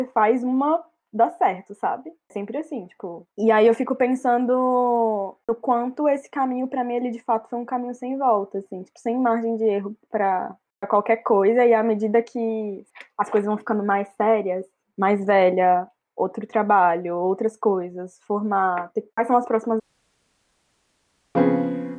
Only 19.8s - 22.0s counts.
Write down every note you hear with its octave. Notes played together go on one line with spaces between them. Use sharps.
C#3 F3 B3 C4 G#4